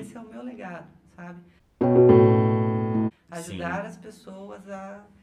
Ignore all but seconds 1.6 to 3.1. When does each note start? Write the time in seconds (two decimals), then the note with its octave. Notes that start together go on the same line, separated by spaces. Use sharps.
1.81 B2 B3 F#4 C#5 G5
1.95 B2
2.09 A2
2.94 A3 E4